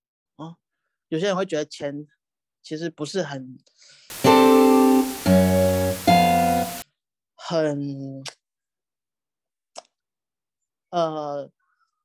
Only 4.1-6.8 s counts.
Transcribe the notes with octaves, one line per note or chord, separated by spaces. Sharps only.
C4 D4 G4 A4 C5
F#2 C#4
F2 B3 F5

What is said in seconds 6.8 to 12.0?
很，呃，